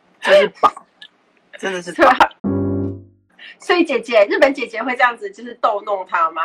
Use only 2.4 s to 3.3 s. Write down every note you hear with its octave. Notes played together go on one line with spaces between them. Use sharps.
G1 G2 G3 C#4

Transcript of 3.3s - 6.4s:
所以姐姐，日本姐姐会这样子，就是逗弄他吗？